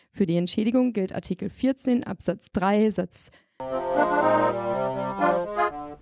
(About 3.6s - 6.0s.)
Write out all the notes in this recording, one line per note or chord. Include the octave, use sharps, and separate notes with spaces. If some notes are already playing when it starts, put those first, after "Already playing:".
Already playing: C3
F3 C4
G#3 A#3 D4
D4
A#2 C4 D#4
G3
C3
G3
F3 D4 F4
G#3
F4 G#4
D3